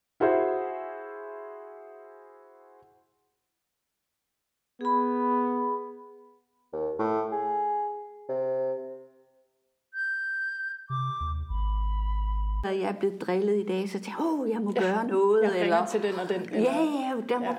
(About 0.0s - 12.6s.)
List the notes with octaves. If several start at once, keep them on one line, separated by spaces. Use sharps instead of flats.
E4 F#4 G#4 C5 E5
B3 G#4 B5
D#2
A2
G#4
C3
G6
C3 D6
D#2
G#1 B5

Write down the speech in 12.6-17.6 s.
at jeg er blevet drillet i dag, så tænker jeg, åh, oh, jeg må ja. gøre noget. Jeg eller, til den og den. Eller, ja, ja, der må ja.